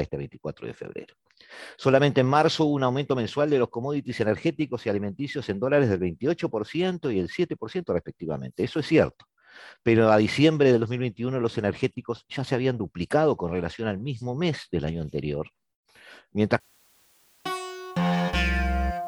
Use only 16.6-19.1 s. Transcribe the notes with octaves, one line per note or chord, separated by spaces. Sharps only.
F#4
F2 F3
C2 F3